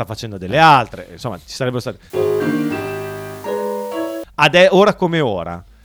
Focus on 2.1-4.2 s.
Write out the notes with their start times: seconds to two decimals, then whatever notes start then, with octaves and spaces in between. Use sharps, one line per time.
2.13 G#1 F#4 G#4 C5
2.40 D3 D#3 A#3 G6
2.70 G#1 G4 E7
3.44 G#3 B4 D5 A#5
3.91 E4 C#5